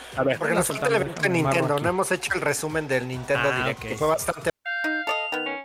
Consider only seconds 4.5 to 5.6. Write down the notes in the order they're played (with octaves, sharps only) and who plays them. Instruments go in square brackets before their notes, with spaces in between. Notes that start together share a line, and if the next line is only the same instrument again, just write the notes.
[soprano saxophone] F5 [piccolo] G6
[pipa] D#4
[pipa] A4 D5 D#5 [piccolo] F7
[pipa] D#3 B3
[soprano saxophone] C#4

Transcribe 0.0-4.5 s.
a ver. porque nos falta el evento de Nintendo. No hemos hecho el resumen del Nintendo Ah, Direct, que fue bastante